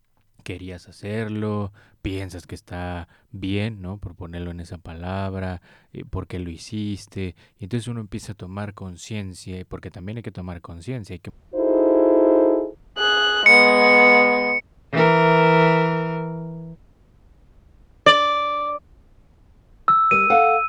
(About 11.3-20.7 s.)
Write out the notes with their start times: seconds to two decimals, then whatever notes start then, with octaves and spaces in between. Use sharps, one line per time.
11.55 D#4 E4 F#4 G#4 A4 C5
12.98 G#4 F#6
13.46 G#3 B3 C#7
14.93 E3 A#4
18.06 D5
19.88 E6
20.11 G3 A#4 D#7
20.30 A4 F5 F#5